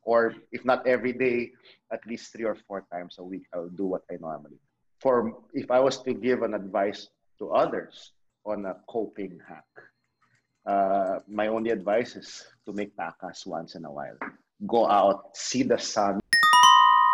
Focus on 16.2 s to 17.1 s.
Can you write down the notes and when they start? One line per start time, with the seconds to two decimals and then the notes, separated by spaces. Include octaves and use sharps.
16.33 A#6
16.43 D#6
16.53 B5
16.63 C6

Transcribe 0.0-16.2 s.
Or if not every day, at least three or four times a week, I'll do what I normally do. For if I was to give an advice to others on a coping hack, uh, my only advice is to make takas once in a while. Go out, see the sun.